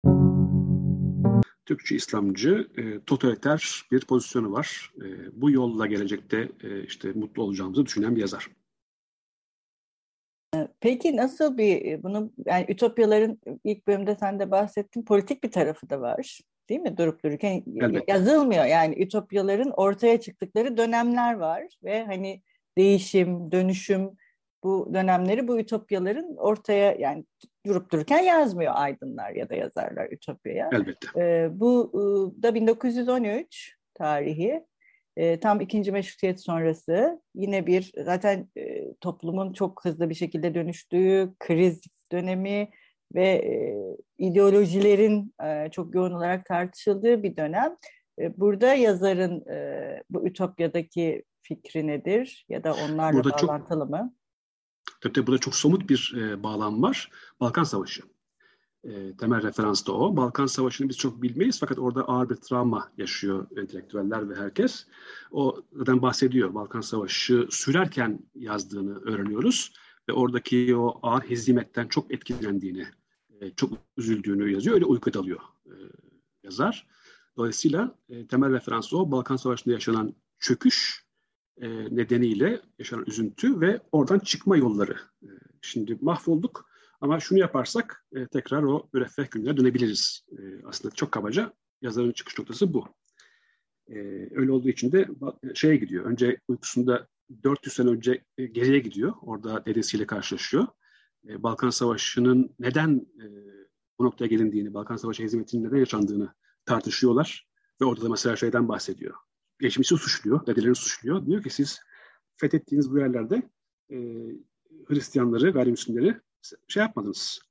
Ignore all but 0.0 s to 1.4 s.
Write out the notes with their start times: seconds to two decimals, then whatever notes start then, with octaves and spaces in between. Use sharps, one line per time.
0.04 F2 C#3 F#3
1.24 A#2 G3 A#3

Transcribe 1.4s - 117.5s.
Türkçe İslamcı e, totaliter bir pozisyonu var. E, bu yolla gelecekte e, işte mutlu olacağımızı düşünen bir yazar. Peki nasıl bir bunu yani ütopyaların ilk bölümde sen de bahsettin politik bir tarafı da var değil mi durup dururken Elbette. yazılmıyor yani ütopyaların ortaya çıktıkları dönemler var ve hani değişim dönüşüm bu dönemleri bu ütopyaların ortaya yani durup dururken yazmıyor aydınlar ya da yazarlar ütopyaya. Elbette. E, bu e, da 1913 tarihi. E, tam ikinci meşrutiyet sonrası yine bir zaten e, toplumun çok hızlı bir şekilde dönüştüğü kriz dönemi ve e, ideolojilerin e, çok yoğun olarak tartışıldığı bir dönem. E, burada yazarın e, bu ütopyadaki fikri nedir ya da onlarla burada bağlantılı çok, mı? Tabii tabii burada çok somut bir e, bağlam var. Balkan Savaşı. E, temel referans da o. Balkan Savaşı'nı biz çok bilmeyiz fakat orada ağır bir travma yaşıyor entelektüeller ve herkes. O zaten bahsediyor. Balkan Savaşı sürerken yazdığını öğreniyoruz. Ve oradaki o ağır hezimetten çok etkilendiğini, e, çok üzüldüğünü yazıyor. Öyle uyku dalıyor e, yazar. Dolayısıyla e, temel referans o. Balkan Savaşı'nda yaşanan çöküş e, nedeniyle yaşanan üzüntü ve oradan çıkma yolları. E, şimdi mahvolduk ama şunu yaparsak e, tekrar o müreffeh günlere dönebiliriz. E, aslında çok kabaca yazarın çıkış noktası bu. E, öyle olduğu için de şeye gidiyor. Önce uykusunda 400 sene önce e, geriye gidiyor. Orada dedesiyle karşılaşıyor. E, Balkan Savaşı'nın neden e, bu noktaya gelindiğini, Balkan Savaşı hizmetinin neden yaşandığını tartışıyorlar. Ve orada da mesela şeyden bahsediyor geçmişi suçluyor, dedelerini suçluyor. Diyor ki siz fethettiğiniz bu yerlerde e, Hristiyanları, gayrimüslimleri şey yapmadınız,